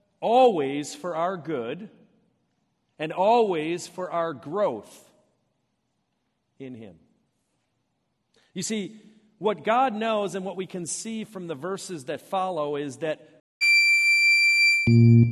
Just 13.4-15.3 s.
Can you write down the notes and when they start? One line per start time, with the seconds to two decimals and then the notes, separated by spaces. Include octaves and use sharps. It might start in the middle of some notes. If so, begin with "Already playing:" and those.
13.61 D7
14.87 A#2